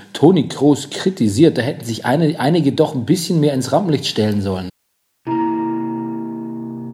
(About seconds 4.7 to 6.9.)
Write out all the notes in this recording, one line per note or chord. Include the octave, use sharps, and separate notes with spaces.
C3 A#3 E4 A#5